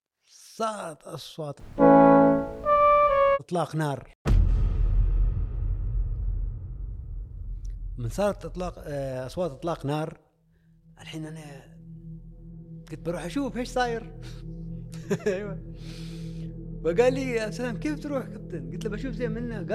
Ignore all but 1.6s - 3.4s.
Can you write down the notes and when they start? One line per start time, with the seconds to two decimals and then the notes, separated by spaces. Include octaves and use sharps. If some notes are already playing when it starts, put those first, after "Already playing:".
1.78 E3 A3 C#4 B4
2.65 D5
3.09 C#5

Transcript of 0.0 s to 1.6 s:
صارت اصوات